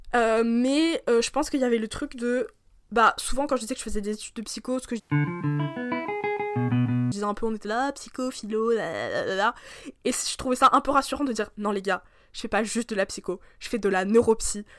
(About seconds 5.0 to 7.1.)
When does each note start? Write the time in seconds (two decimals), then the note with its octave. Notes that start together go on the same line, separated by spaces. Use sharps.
5.12 D3
5.27 F3
5.44 D3
5.60 E4
5.76 B3
5.92 E4
6.08 G#4
6.24 G#4
6.40 G#4
6.56 B2
6.72 B2
6.88 B2